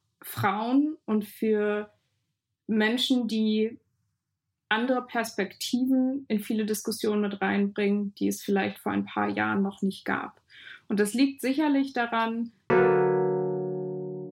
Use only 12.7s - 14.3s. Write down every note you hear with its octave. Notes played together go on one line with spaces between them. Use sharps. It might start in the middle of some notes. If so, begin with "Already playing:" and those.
Already playing: D3 F#3 A#3 A4 B4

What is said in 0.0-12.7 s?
Frauen und für Menschen, die andere Perspektiven in viele Diskussionen mit reinbringen, die es vielleicht vor ein paar Jahren noch nicht gab. Und das liegt sicherlich daran,